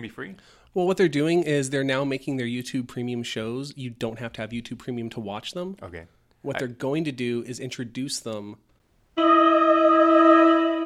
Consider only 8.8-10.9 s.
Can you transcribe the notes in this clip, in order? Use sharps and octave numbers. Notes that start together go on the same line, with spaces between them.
E4 D#5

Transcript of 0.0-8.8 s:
to be free. Well, what they're doing is they're now making their YouTube Premium shows. You don't have to have YouTube Premium to watch them. Okay. What they're going to do is introduce them.